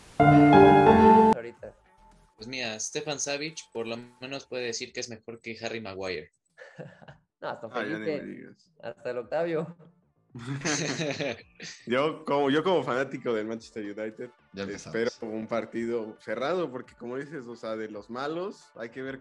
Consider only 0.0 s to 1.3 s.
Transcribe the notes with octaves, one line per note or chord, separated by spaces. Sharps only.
D3 F5
G3 G#5
A3 A5